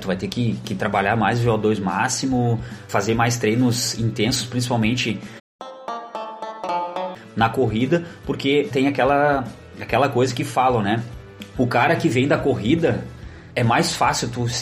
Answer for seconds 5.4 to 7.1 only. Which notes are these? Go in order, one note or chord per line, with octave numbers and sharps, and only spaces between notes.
C4
A#3
A3
A3
F#3
F3
F#3